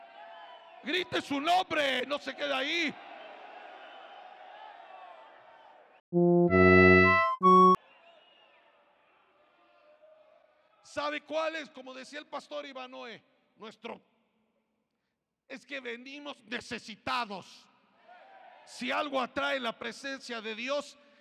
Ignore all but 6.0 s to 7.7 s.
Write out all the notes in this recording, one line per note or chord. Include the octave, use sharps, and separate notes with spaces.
F3
F#2 E5
C6
F#3 C#6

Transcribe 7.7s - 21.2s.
¿Sabe cuál es? Como decía el pastor Ivanoe, nuestro es que venimos necesitados. Si algo atrae la presencia de Dios,